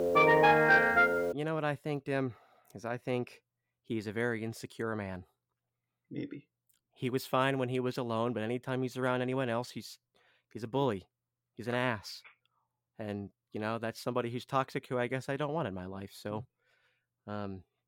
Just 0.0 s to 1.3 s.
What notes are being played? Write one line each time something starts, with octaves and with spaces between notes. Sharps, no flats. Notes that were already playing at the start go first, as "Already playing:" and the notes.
Already playing: F2
D#3 D6
A#5
A#3 G#5
F2 G5
F2 F5